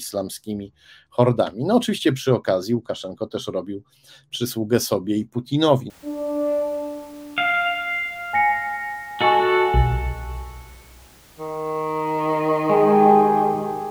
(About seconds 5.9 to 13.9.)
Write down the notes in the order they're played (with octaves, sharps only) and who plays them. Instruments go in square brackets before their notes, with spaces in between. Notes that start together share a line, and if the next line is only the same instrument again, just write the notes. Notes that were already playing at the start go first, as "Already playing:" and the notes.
[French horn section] D4
[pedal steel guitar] F5
[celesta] G#5 A#6 C#7
[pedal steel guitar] F#4 A4 [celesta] D#5 G#5 C#6
[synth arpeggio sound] B1
[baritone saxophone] D#3
[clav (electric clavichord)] G#3 [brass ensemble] G4 G#4 G5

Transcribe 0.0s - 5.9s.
islamskimi hordami. No oczywiście przy okazji Łukaszenko też robił przysługę sobie i Putinowi,